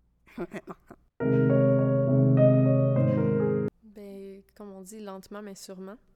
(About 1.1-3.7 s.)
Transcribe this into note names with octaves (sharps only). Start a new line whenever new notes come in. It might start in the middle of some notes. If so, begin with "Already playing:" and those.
C3 D#3 G#3 A#4
C#5
C#5
C3 D#3 G#3
D#5
C#5
G#2 D#3 G#3 C5
A#4
G#4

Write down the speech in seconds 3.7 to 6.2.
Ben, comme on dit, lentement mais sûrement.